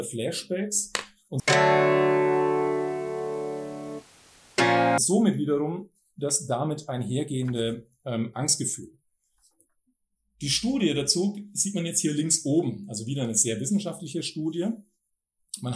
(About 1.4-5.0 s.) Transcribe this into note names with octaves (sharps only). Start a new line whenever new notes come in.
D3 F#3 A3
A#2 F3 A#3 C#4